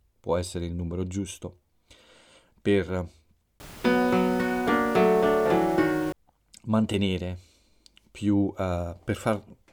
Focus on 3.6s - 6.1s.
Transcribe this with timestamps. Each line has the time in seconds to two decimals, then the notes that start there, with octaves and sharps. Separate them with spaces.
3.84 F#3 B3
4.12 F#3
4.40 F#4
4.67 A#3 D4
4.95 F#3 A3
5.22 A3 D4
5.45 F3
5.50 E3 F#3
5.78 D#3 F#4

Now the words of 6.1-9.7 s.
mantenere più, uh, per far